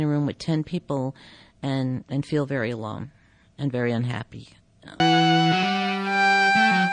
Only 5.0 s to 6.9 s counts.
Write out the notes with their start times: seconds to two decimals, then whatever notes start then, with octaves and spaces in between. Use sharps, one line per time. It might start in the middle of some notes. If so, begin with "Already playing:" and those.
Already playing: E3 F#5
5.52 F#3
5.62 G3
6.09 G5
6.56 A3
6.71 F#3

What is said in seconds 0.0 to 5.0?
in a room with 10 people and, and feel very alone and very unhappy,